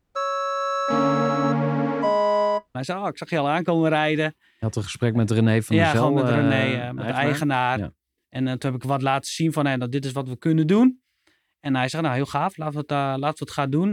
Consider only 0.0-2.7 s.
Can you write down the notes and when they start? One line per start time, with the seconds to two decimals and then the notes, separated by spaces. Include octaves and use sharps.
0.16 C#5 E6
0.88 D3 A#3 C#4
2.02 G#3 B5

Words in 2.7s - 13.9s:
Hij zei, oh, ik zag je al aankomen rijden. Je had een gesprek met René van ja, der Zel. gewoon met eh, René, met de eigenaar. Ja. En toen heb ik wat laten zien van, hey, nou, dit is wat we kunnen doen. En hij zegt, nou heel gaaf, laten we het, laten we het gaan doen.